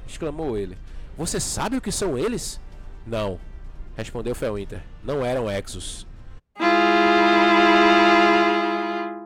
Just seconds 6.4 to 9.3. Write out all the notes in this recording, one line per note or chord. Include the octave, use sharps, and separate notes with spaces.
G#3 E4 F4 G#4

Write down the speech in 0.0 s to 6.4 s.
exclamou ele. Você sabe o que são eles? Não, respondeu Felwinter. Não eram Exos.